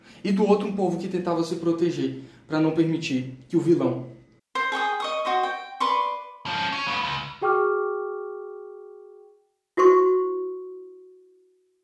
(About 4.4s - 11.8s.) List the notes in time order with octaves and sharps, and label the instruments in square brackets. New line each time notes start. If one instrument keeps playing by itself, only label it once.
[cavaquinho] C5
G#4 G5 C#6 D#6
D#5 C#6 D#6
F#4 C5 D#5
G5
B4 D5 C6 C#6
[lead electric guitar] F3 C#4
C#4
B3 F4
C#2
[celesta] F#4 G#4 G5 C#6 D6 F6
[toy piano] E4 F#4 C5 C6 C#6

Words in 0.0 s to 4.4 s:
E do outro, um povo que tentava se proteger para não permitir que o vilão